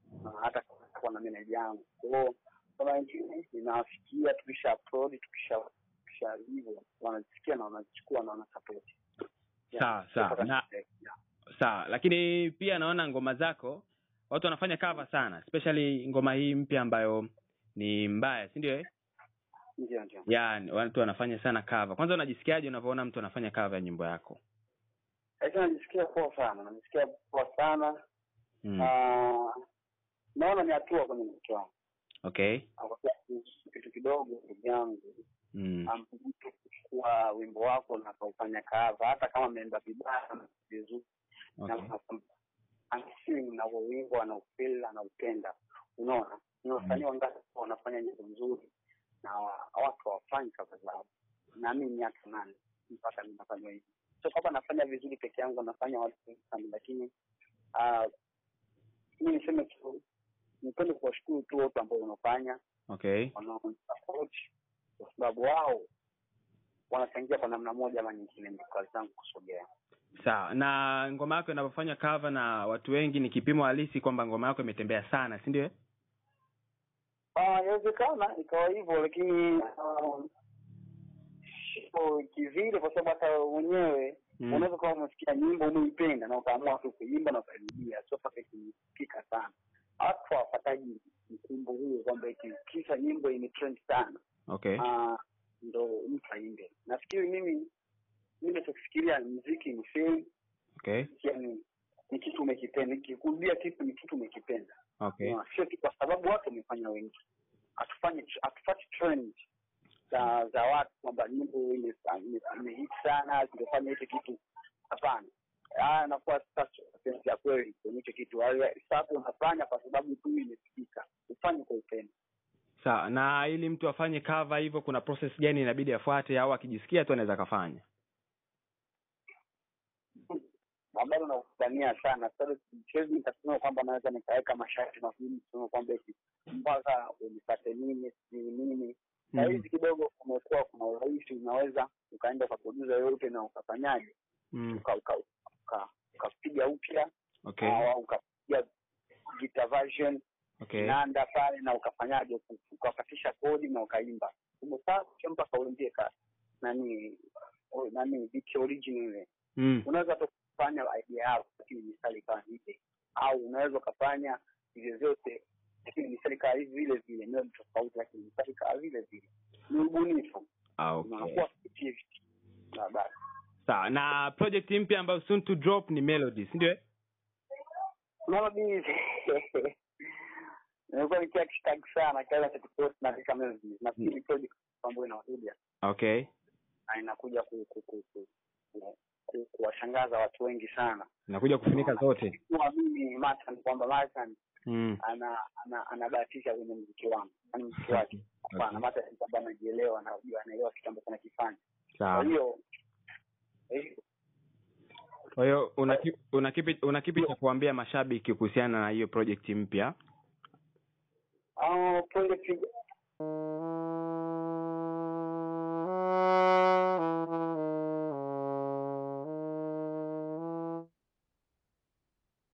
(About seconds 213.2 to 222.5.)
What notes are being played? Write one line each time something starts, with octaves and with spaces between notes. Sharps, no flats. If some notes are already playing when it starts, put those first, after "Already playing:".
Already playing: D#3
E3
F#3
E3
E3
D#3
C#3
D#3
E3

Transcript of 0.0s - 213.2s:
Na hata kwa na meneja yangu. Kwa hiyo kuna wengine ninawafikia, tukisha upload tukisha hivyo wanazisikia na wanazichukua na wanasupport. Yeah. Sawa, sawa. Na- Sawa, lakini pia naona ngoma zako watu wanafanya cover sana, especially ngoma hii mpya ambayo ni mbaya, si ndio? eh? Ndio, ndio. Ya, watu wanafanya sana cover. Kwanza unajisikiaje unavyoona mtu anafanya cover ya nyimbo yako? Lakini najisikia poa sana, najisikia poa sana Mm. Naona ni hatua kwenye wangu Okay. Kitu kidogo ndugu yangu Mm. kuchukua wimbo wako na kaufanya kava hata kama ameenda vibaya vizuri. Okay. na anasing na huo wimbo anaupenda anaupenda. Unaona? Ni wasanii wangapi wanafanya nyimbo nzuri na watu hawafanyi kava zao? Nami miaka nane mpaka ninafanya hivi. Sio kwamba nafanya vizuri peke yangu nafanya watu sana lakini uh, mi niseme tu nipende kuwashukuru tu watu ambao wanafanya Okay. wanaonisupport kwa sababu wao wanachangia kwa namna moja ama nyingine kazi zangu kusogea Sawa. Na ngoma yako inapofanya cover na watu wengi ni kipimo halisi kwamba ngoma yako imetembea sana, si ndio? Ah, inawezekana ikawa hivyo lakini ah, sio kivile kwa sababu hata wenyewe Mm. unaweza kuwa umesikia nyimbo umeipenda na ukaamua tu kuimba na ukairudia sio mpaka sana watu hawapataji mkumbo huo kwamba ikikisha nyimbo imetrend sana Okay. uh, ndo mtu aimbe nafikiri mimi mi nachokifikiria mziki ni fei Okay. yani ni kitu umekipenda. Nikikurudia kitu ni kitu umekipenda. Okay. Sio tu kwa sababu watu wamefanya wengi. Hatufanye hatufati trend za za watu kwamba nyimbo ime- ime- imehit sana zimefanya hicho kitu. Hapana. Haya anakuwa sasa ya kweli kwenye hicho kitu. Sasa unafanya kwa sababu tu imesikika. Ufanye kwa upendo Sawa. Na ili mtu afanye cover hivyo kuna process gani inabidi afuate au akijisikia tu anaweza kafanya? habari unakutania sana siwezi nikasema kwamba naweza nikaweka masharti magumu kusema kwamba mpaka unipate nini sijui nini Mm. sahizi kidogo kumekuwa kuna urahisi unaweza ukaenda ukaprodusa yoyote na ukafanyaje Mm. uka- uka- uka- ukapiga upya Okay. au ukapiga guitar version Okay. nanda pale na ukafanyaje ukakatisha kodi na ukaimba umesaa mpaka uimbie ka nani o- nani beat original ile Mm. unaweza kufanya idea yako lakini mistari ikawa hivi au unaweza ukafanya vyovyote, lakini mistari ikawa hivi vile vile melodi tofauti lakini mistari ikawa vile vile ni ubunifu Ah, okay. unakuwa creativity na basi Sawa. Na project mpya ambayo soon to drop ni Melody, si ndio? eh? nimekuwa nikia kishtag sana kila siku naandika melodies nafikiri project ambayo inakuja Okay. na inakuja ku, ku, ku, ku, ku, ku, kuwashangaza watu wengi sana inakuja kufunika zote. kuwa mimi Matan kwamba Matan Mm. ana ana anabahatisha kwenye mziki wangu yani mziki wake hapana okay. ni kwamba anajielewa anajua anaelewa kitu ambacho anakifanya kwa hiyo eh, Kwa hiyo una una kipi una kipi cha kuambia mashabiki kuhusiana na hiyo project mpya? ah, project ah, project